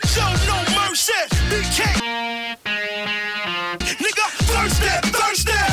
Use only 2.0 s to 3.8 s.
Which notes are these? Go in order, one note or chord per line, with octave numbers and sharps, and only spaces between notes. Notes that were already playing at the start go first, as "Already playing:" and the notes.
Already playing: A#3
G#3
G#3
F3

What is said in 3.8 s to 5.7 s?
nigga, thirsty, thirsty.